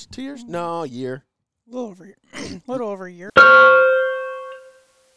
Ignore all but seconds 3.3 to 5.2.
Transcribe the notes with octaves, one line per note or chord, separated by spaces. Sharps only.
C5 C#6 F6